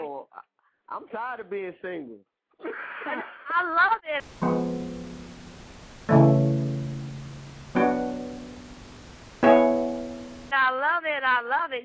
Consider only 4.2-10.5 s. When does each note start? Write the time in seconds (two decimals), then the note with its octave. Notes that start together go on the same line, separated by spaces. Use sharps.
4.42 F3 G#3 B3
6.09 C#3 E3 A3
7.75 F#3 B3 D4 F#4
9.43 B3 E4 G#4 C#5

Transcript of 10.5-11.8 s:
I love it. I love it.